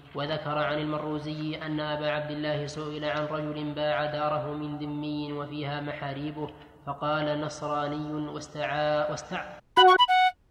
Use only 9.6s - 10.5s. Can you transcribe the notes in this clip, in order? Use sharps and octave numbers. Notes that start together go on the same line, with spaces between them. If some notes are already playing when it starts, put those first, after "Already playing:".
F#4 F#5 B5
C#6
B5
F#5